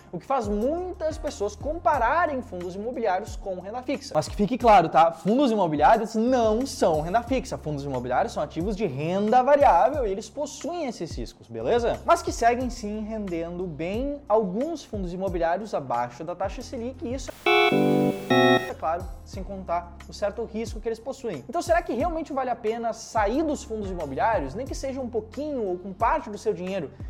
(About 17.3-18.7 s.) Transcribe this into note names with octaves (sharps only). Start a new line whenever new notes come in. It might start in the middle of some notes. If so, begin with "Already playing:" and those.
F4 G#4 F#5 C#6 D6 E6
D3 G3 B3
B2 C4 F#4 E5 G#5 A#6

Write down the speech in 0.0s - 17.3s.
o que faz muitas pessoas compararem fundos imobiliários com renda fixa. Mas que fique claro, tá? Fundos imobiliários não são renda fixa. Fundos imobiliários são ativos de renda variável e eles possuem esses riscos, beleza? Mas que seguem sim rendendo bem alguns fundos imobiliários abaixo da taxa Selic, e isso